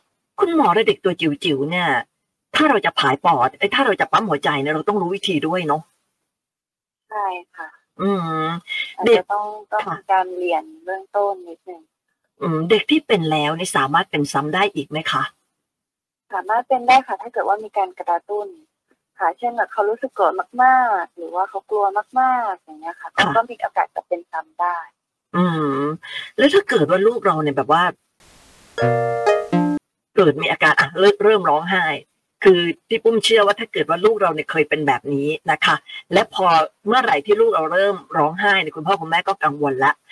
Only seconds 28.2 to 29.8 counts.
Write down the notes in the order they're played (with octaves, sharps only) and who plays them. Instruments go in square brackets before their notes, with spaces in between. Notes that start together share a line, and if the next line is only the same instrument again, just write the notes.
[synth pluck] B2 G#6 [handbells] A#4 D5 F5
[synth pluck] G#4 D#5
[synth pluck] F3 [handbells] D4